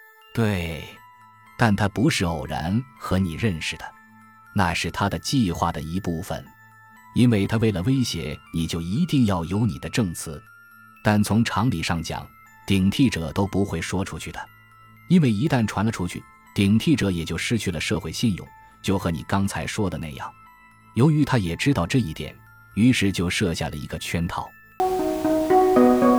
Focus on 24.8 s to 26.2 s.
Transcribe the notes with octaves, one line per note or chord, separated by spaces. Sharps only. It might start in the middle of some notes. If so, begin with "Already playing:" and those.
Already playing: F#4
D#4
D#4
F#4
B3 D#5
B3 C#5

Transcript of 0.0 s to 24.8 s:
对，但他不是偶然和你认识的，那是他的计划的一部分，因为他为了威胁你，就一定要有你的证词。但从常理上讲，顶替者都不会说出去的，因为一旦传了出去，顶替者也就失去了社会信用。就和你刚才说的那样，由于他也知道这一点，于是就设下了一个圈套：